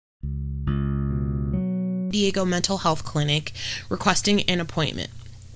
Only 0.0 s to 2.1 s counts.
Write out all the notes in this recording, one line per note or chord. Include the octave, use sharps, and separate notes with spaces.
C#2
C#2
B2
F#3